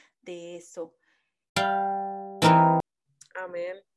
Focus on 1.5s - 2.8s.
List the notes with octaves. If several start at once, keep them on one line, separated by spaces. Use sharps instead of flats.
G3 F5
E3 C4 D#4 A#4 B4 C#5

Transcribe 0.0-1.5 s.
de eso.